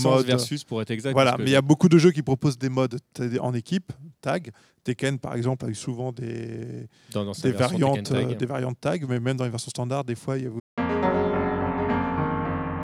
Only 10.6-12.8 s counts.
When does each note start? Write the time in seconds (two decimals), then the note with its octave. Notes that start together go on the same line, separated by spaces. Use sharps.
10.78 F2 A#3
10.89 G#3
11.03 F#1 F#3
11.14 G#3
11.33 F#1
11.61 F2
11.78 G#3
11.89 F2 A#3
12.18 D#3
12.45 F2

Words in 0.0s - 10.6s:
modes. versus pour être exact. Voilà, mais il y a beaucoup de jeux qui proposent des modes en équipe, tag. Tekken, par exemple, a eu souvent des, dans, dans sa des, version variantes, Tag. euh, des variantes tag, mais même dans les versions standards, des fois, il y avait